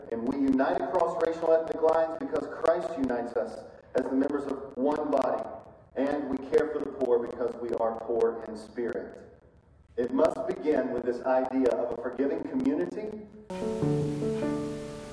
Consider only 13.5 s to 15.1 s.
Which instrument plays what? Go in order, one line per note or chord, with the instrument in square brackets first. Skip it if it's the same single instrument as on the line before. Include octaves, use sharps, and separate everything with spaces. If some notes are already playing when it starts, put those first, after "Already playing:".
Already playing: [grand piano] F#3
A3
D3
D3
A3
D4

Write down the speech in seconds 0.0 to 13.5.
And we unite across racial ethnic lines because Christ unites us as the members of one body. And we care for the poor because we are poor in spirit. It must begin with this idea of a forgiving community